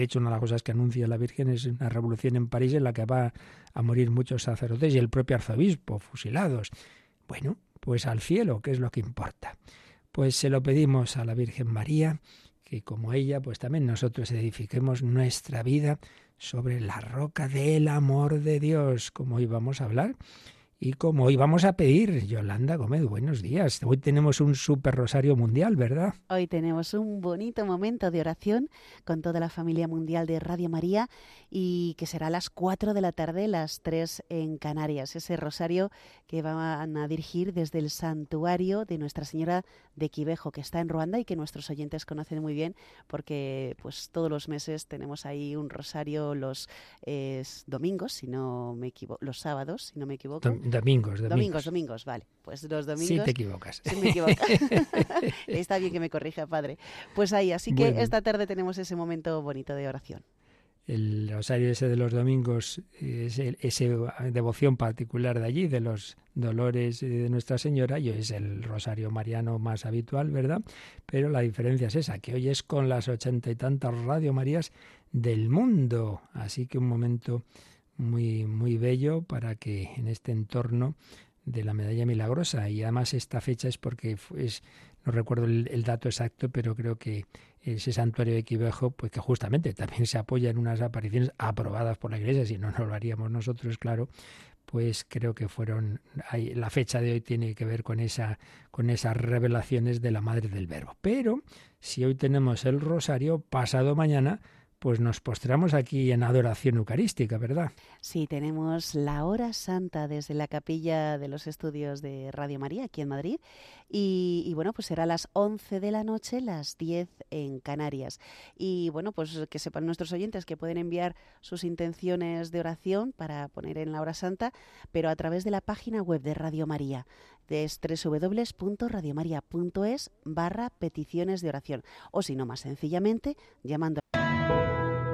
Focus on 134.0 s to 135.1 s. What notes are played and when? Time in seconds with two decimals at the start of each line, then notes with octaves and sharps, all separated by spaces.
134.14 G2 D3 A#3 E4
134.36 F2 D#3
134.50 C2 B2 D3 E3 B4
134.65 F2 B2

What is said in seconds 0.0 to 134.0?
hecho una de las cosas que anuncia la Virgen es una revolución en París en la que va a morir muchos sacerdotes y el propio arzobispo fusilados. Bueno, pues al cielo, que es lo que importa. Pues se lo pedimos a la Virgen María, que como ella, pues también nosotros edifiquemos nuestra vida sobre la roca del amor de Dios, como hoy vamos a hablar y como hoy vamos a pedir, Yolanda Gómez, buenos días. Hoy tenemos un super rosario mundial, ¿verdad? Hoy tenemos un bonito momento de oración con toda la familia mundial de Radio María y que será a las 4 de la tarde, las 3 en Canarias. Ese rosario que van a dirigir desde el santuario de Nuestra Señora de Quivejo, que está en Ruanda y que nuestros oyentes conocen muy bien porque pues todos los meses tenemos ahí un rosario los domingos, si no me equivoco, los sábados, si no me equivoco domingos, domingos. Domingos, domingos, vale. Pues los domingos. Sí, te equivocas. Sí, me equivoco. Está bien que me corrija, padre. Pues ahí, así que esta tarde tenemos ese momento bonito de oración el rosario ese de los domingos, es esa devoción particular de allí, de los dolores de Nuestra Señora, y hoy es el rosario mariano más habitual, ¿verdad? Pero la diferencia es esa, que hoy es con las ochenta y tantas Radio Marías del mundo. Así que un momento muy, muy bello para que en este entorno de la medalla milagrosa, y además esta fecha es porque es no recuerdo el, dato exacto, pero creo que ese santuario de Quivejo, pues que justamente también se apoya en unas apariciones aprobadas por la Iglesia, si no, no lo haríamos nosotros, claro, pues creo que fueron la fecha de hoy tiene que ver con esa con esas revelaciones de la madre del verbo. Pero si hoy tenemos el rosario, pasado mañana pues nos postramos aquí en adoración eucarística, ¿verdad? Sí, tenemos la hora santa desde la capilla de los estudios de Radio María aquí en Madrid y, bueno, pues será las 11 de la noche, las 10 en Canarias. Y bueno, pues que sepan nuestros oyentes que pueden enviar sus intenciones de oración para poner en la hora santa, pero a través de la página web de Radio María es www.radiomaria.es barra peticiones de oración o si no más sencillamente llamando